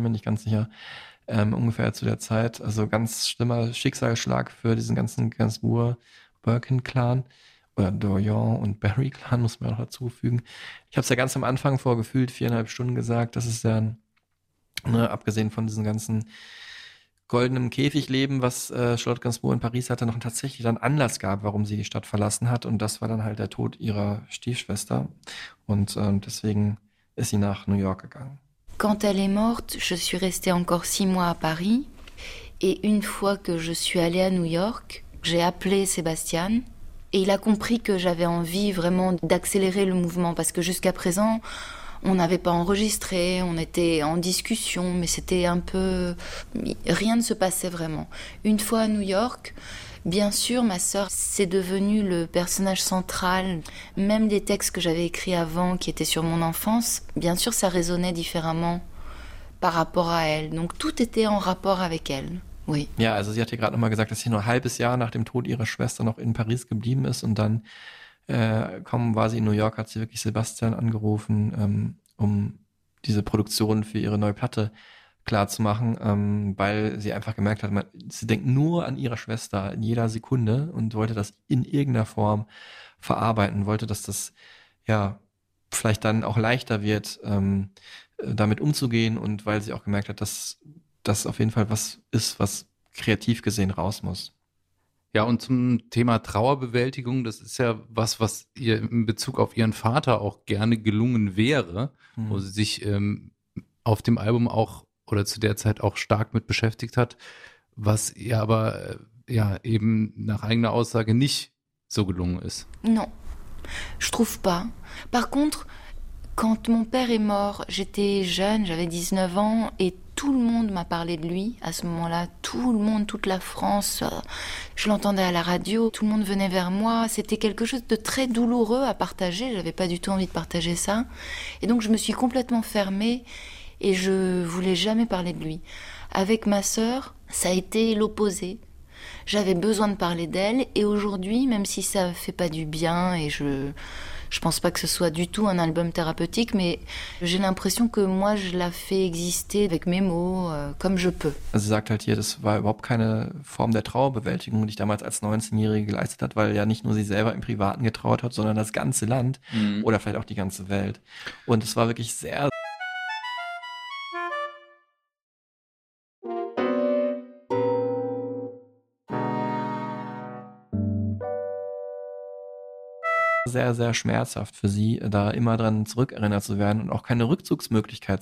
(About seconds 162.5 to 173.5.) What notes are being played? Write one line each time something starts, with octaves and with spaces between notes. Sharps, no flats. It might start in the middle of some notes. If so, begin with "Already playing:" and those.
E5
G#5
F#5
F#5
A5
B5
F5
B5
C#6
F4
D5
A#3 F4 G4
B3 C4 F#4 D5
A#2 C4 C#4 G4 B4 A#5
B2 D3 G#3 D#4
G2 G3 A3
B4 D5 F#5
E5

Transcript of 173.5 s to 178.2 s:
sehr, sehr schmerzhaft für sie, da immer dran zurückerinnert zu werden und auch keine Rückzugsmöglichkeit